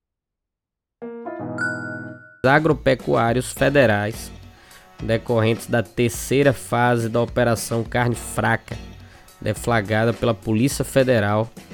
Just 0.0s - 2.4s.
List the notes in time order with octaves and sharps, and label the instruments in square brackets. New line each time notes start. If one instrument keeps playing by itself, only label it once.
[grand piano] A#3
E4 F4 D#5
G#2 B2 E3
[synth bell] F6 F#6